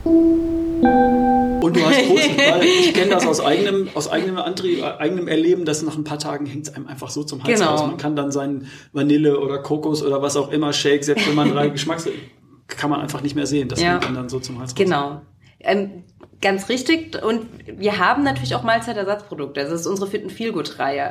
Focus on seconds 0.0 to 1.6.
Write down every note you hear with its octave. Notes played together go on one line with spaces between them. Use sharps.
E4
B3 G5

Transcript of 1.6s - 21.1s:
Und du hast Frust, weil ich kenne das aus eigenem, aus eigenem Antrieb, eigenem Erleben, dass nach ein paar Tagen hängt es einem einfach so zum Hals genau. raus. Man kann dann seinen Vanille oder Kokos oder was auch immer Shake, selbst wenn man drei Geschmacks, kann man einfach nicht mehr sehen. Das ja. hängt dann so zum Hals raus. Genau. Ähm, Ganz richtig. Und wir haben natürlich auch Mahlzeitersatzprodukte. Das ist unsere Fit and Feel Good Reihe.